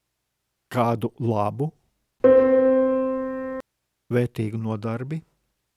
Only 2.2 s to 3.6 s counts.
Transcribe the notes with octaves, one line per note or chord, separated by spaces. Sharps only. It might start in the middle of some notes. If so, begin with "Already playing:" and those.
C4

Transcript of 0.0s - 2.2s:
kādu labu,